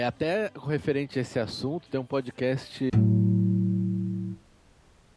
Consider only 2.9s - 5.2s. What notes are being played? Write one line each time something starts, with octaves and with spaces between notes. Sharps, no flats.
A2 F#3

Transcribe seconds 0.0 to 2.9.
até referente a esse assunto, tem um podcast